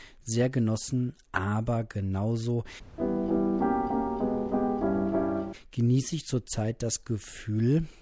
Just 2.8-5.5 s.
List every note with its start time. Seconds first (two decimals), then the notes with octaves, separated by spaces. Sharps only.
2.98 E3 G3 B3 E4
3.28 E3 G3 B3 E4
3.59 B2 A#3 C#4 G4
3.90 B2 A#3 C#4 G4
4.20 B2 G#3 B3 G4
4.51 B2 G#3 B3 G4
4.81 G2 G3 C#4 E4
5.12 G2 G3 C#4 E4